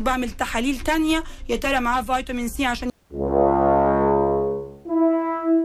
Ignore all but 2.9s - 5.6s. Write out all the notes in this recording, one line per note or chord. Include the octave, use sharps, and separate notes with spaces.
C#2
E4